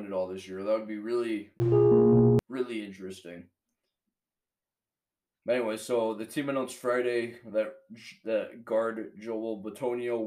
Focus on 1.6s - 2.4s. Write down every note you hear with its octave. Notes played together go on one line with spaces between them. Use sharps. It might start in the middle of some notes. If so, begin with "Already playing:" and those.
Already playing: B2 F4
G#4
A#3
B2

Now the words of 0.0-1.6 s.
it all this year. That would be really,